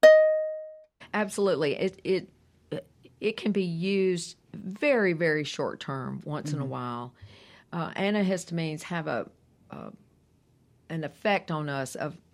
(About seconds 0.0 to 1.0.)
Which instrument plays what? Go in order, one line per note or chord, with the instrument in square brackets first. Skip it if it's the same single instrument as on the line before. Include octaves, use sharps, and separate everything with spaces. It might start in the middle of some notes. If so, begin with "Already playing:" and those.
[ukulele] D#5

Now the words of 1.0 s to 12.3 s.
Absolutely. It it it can be used very, very short term, once mm-hmm. in a mm-hmm. while. Uh, antihistamines have a, a an effect on us of